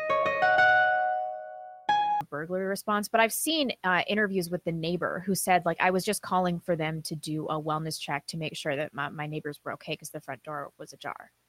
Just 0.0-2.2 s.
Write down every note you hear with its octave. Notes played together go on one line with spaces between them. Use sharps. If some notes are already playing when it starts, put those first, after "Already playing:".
Already playing: D#5
C#5
D#5
F#5
F#5
G#5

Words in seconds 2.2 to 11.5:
burglary response. But I've seen uh, interviews with the neighbor who said, like, I was just calling for them to do a wellness check to make sure that my, my neighbors were okay because the front door was ajar.